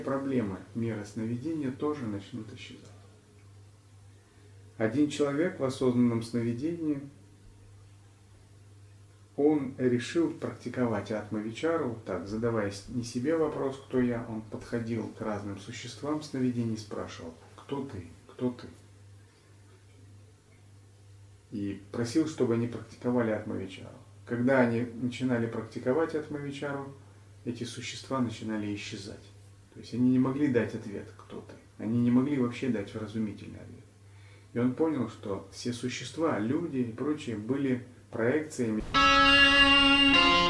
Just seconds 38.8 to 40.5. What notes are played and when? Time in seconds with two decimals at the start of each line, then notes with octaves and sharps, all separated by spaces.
38.95 C#4 E6
39.25 F7
40.14 F4 C5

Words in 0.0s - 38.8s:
проблемы мира сновидения тоже начнут исчезать. Один человек в осознанном сновидении– он решил практиковать атмавичару, так, задавая не себе вопрос, кто я, он подходил к разным существам сновидений и спрашивал, кто ты, кто ты. И просил, чтобы они практиковали атмавичару. Когда они начинали практиковать атмавичару, эти существа начинали исчезать. То есть они не могли дать ответ, кто ты. Они не могли вообще дать вразумительный ответ. И он понял, что все существа, люди и прочие были проекциями